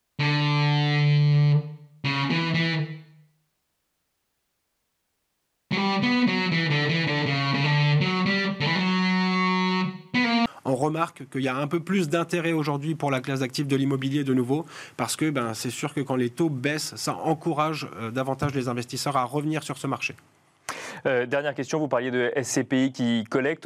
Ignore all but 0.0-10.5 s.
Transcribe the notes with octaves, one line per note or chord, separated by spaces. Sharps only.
D3
C#3
E3
E3
F#3
G3
B3
F#3
E3
D3
E3
D3
C#3
C#3
D3
F#3
G3
D3
E3
F#3
B3
A#3